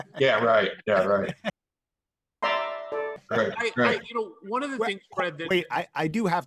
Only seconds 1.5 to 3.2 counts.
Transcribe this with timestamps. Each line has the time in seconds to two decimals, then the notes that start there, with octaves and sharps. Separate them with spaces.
2.43 D5 E5 A#5 C6
2.92 A4 D5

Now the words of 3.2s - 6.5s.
Right. I, right. I, you know, one of the wait, things, Fred, that wait, I, I do have